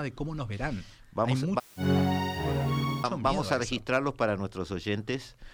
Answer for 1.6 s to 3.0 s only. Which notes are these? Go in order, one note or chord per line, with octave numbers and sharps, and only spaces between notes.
F#2 C#3 F#5
A#5
D#2 C#3
C#6